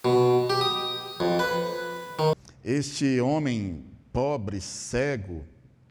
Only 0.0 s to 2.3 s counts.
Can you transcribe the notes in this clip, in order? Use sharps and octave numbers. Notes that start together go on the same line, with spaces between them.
B2
G4
D#6
F2
B4
D#3